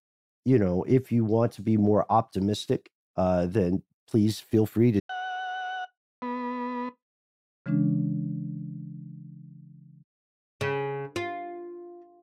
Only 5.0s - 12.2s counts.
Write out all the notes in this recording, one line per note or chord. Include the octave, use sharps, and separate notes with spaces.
F#5
B3
C#3 E3 G#3 C#4 D4
C#3
F4